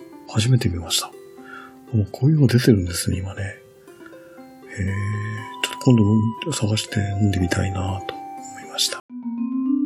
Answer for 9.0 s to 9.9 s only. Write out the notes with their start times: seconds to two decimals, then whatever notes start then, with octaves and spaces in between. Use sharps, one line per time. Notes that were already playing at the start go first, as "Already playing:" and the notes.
9.10 B3
9.23 A#3
9.38 C4
9.52 C4
9.66 D4